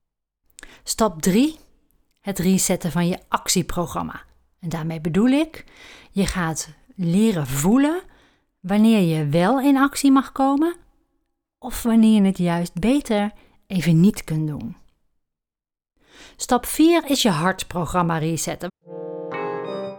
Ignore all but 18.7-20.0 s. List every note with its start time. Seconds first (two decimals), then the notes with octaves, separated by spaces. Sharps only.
18.84 D#3 F3
19.32 C3 E3 F#4 G#4
19.66 G3 D#6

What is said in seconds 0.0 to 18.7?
Stap 3. Het resetten van je actieprogramma. En daarmee bedoel ik, je gaat leren voelen wanneer je wel in actie mag komen of wanneer je het juist beter even niet kunt doen. Stap 4 is je hartprogramma resetten.